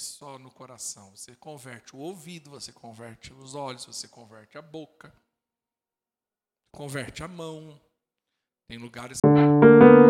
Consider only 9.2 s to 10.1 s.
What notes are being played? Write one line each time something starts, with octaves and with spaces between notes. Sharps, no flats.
D3
A#3
B3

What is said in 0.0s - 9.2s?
só no coração, você converte o ouvido, você converte os olhos, você converte a boca, converte a mão. Tem lugares